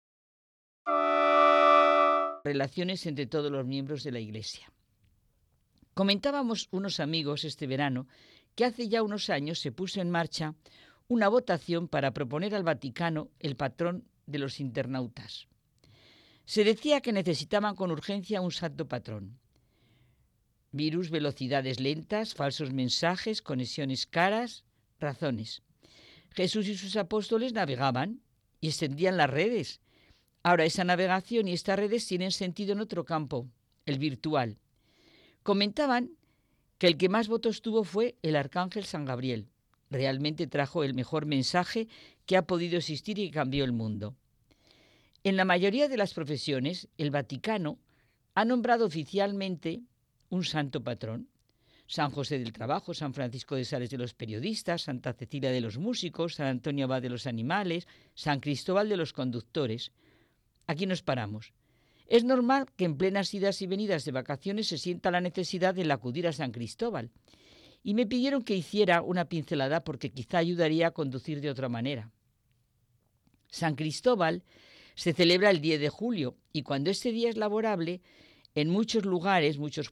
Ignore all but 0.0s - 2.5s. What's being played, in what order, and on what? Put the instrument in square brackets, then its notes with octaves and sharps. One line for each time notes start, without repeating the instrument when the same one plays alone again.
[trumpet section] D4 F#4 D5 E5 D6 D#6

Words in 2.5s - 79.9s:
relaciones entre todos los miembros de la Iglesia? Comentábamos unos amigos este verano que hace ya unos años se puso en marcha una votación para proponer al Vaticano el patrón de los internautas. Se decía que necesitaban con urgencia un santo patrón virus, velocidades lentas, falsos mensajes, conexiones caras, razones. Jesús y sus apóstoles navegaban y extendían las redes. Ahora esa navegación y estas redes tienen sentido en otro campo, el virtual. Comentaban que el que más votos tuvo fue el arcángel San Gabriel. Realmente trajo el mejor mensaje que ha podido existir y cambió el mundo. En la mayoría de las profesiones, el Vaticano ha nombrado oficialmente un santo patrón. San José del Trabajo, San Francisco de Sales de los Periodistas, Santa Cecilia de los Músicos, San Antonio Abad de los Animales, San Cristóbal de los Conductores. Aquí nos paramos. Es normal que en plenas idas y venidas de vacaciones se sienta la necesidad de acudir a San Cristóbal. Y me pidieron que hiciera una pincelada porque quizá ayudaría a conducir de otra manera. San Cristóbal se celebra el 10 de julio y cuando este día es laborable, en muchos lugares, muchos